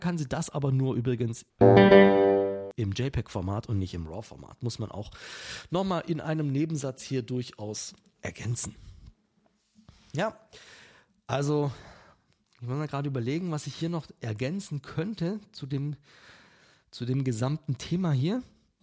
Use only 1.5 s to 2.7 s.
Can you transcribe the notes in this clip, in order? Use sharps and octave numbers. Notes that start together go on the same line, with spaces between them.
G2 A#2
G3
G2 G3